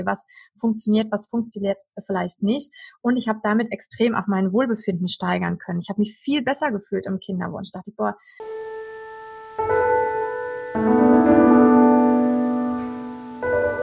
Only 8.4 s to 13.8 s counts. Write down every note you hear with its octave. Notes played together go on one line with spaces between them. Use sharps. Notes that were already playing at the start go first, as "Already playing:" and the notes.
Already playing: A4
A4
B4
A4
A3
B3
D4
E4
D4
B3
A4
A4
B4
D5
B4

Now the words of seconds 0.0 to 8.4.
was funktioniert, was funktioniert vielleicht nicht. Und ich habe damit extrem auch mein Wohlbefinden steigern können. Ich habe mich viel besser gefühlt im Kinderwunsch. Ich dachte, boah,